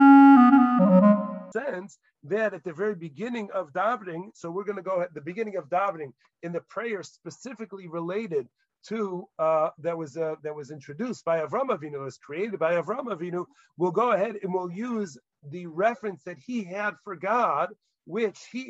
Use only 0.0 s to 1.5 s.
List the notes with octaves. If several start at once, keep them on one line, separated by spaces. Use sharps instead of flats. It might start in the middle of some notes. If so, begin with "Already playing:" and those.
Already playing: C#4
B3
C#4
B3
F#3
G#3
F#3
G#3